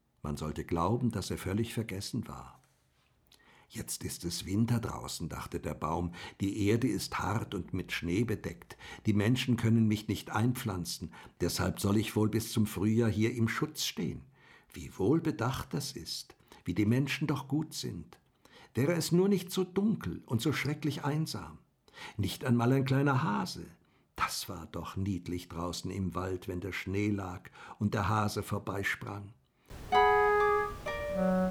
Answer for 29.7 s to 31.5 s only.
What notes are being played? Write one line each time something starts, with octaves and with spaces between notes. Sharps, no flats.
G#4 F#5 B5
D6
A#4 D5
F#3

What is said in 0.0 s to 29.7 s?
Man sollte glauben, dass er völlig vergessen war. Jetzt ist es Winter draußen, dachte der Baum, die Erde ist hart und mit Schnee bedeckt, die Menschen können mich nicht einpflanzen, deshalb soll ich wohl bis zum Frühjahr hier im Schutz stehen. Wie wohlbedacht das ist, wie die Menschen doch gut sind. Wäre es nur nicht so dunkel und so schrecklich einsam. Nicht einmal ein kleiner Hase. Das war doch niedlich draußen im Wald, wenn der Schnee lag und der Hase vorbeisprang.